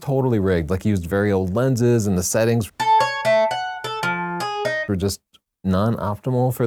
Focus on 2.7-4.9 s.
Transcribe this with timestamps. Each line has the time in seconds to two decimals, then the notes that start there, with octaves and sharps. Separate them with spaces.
2.80 A4
3.00 C#5
3.25 A3
3.51 F#5
3.84 A4
4.03 F3
4.40 G#4
4.65 D#4